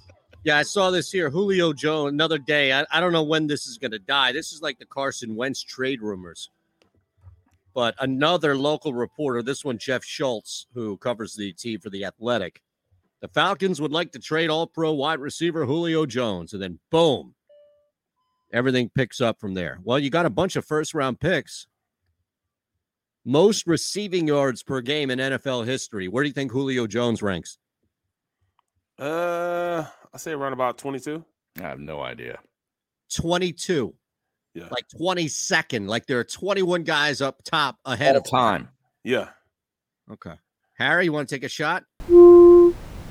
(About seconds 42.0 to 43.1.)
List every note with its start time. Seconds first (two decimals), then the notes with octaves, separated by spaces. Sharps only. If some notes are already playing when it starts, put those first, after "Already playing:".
42.09 F4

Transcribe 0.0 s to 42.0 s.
Yeah, I saw this here. Julio Jones, another day. I, I don't know when this is going to die. This is like the Carson Wentz trade rumors. But another local reporter, this one, Jeff Schultz, who covers the team for The Athletic. The Falcons would like to trade all pro wide receiver Julio Jones. And then, boom, everything picks up from there. Well, you got a bunch of first round picks. Most receiving yards per game in NFL history. Where do you think Julio Jones ranks? Uh, I say around about twenty-two. I have no idea. 22. Yeah. Like 22nd. Like there are 21 guys up top ahead All of time. Yeah. Okay. Harry, you want to take a shot?